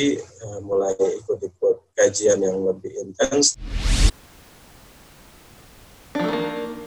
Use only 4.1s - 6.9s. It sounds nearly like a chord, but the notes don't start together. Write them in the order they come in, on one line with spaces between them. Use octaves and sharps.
D4 F3 A3 D#3 A#3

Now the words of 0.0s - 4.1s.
eh, mulai ikut-ikut kajian yang lebih intens,